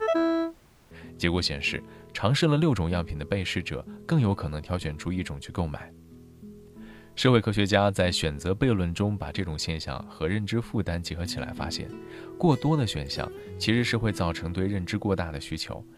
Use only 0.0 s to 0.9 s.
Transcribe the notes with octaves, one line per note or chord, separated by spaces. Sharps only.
A4
E5
E4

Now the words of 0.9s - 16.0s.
结果显示，尝试了六种样品的被试者更有可能挑选出一种去购买。社会科学家在选择悖论中把这种现象和认知负担结合起来，发现，过多的选项其实是会造成对认知过大的需求，